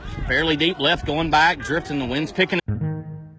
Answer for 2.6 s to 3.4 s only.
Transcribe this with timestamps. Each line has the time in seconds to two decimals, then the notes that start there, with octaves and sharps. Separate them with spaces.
2.68 G#2
2.75 A#2
2.81 D#3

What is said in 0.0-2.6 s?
Fairly deep left going back, drifting the wind's picking